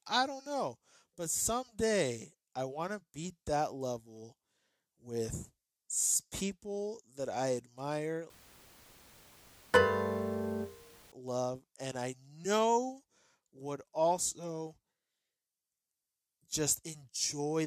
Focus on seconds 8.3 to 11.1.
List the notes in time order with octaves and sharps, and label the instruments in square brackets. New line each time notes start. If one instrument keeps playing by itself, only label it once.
[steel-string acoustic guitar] G2 A3 F5 [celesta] A#4 C6 A6 [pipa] B4 B5